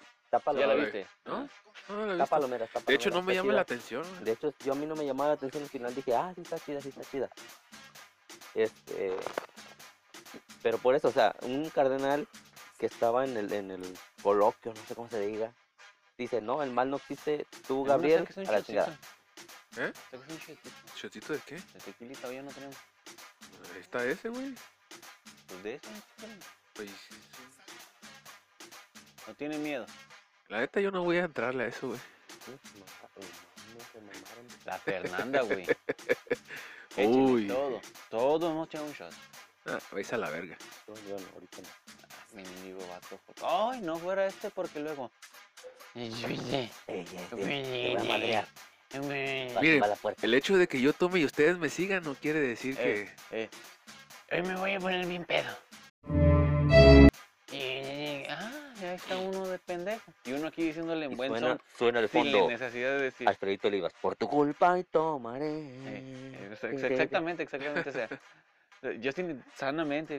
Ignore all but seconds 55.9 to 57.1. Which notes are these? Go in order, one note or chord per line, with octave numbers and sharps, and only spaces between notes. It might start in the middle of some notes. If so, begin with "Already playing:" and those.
E2 D3
C#2 C#3 E3 E5